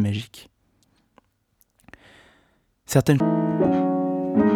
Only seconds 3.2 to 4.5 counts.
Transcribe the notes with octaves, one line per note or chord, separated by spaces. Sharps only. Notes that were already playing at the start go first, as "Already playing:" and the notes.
Already playing: E3 A3 D#4
F#3 C#4 F#4
A2 G#3 D#4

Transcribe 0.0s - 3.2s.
magiques. Certaines